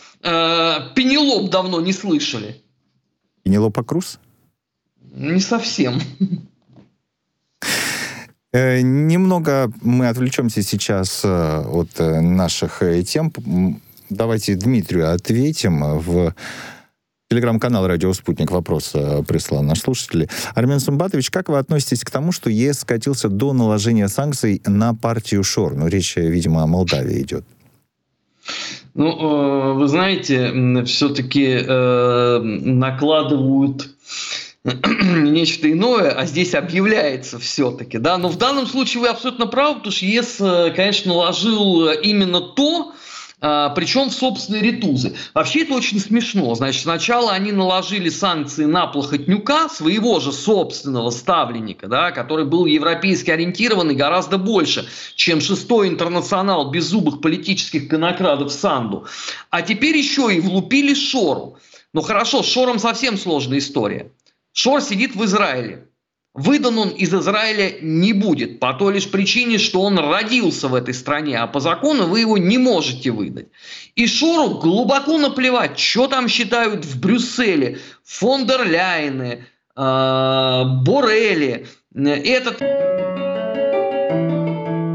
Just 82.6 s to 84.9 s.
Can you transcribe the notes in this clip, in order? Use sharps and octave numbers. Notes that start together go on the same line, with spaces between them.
C#4
F#3
F#3
C#4
A3
C#4
G4
C#4
E3
D4
A4
E3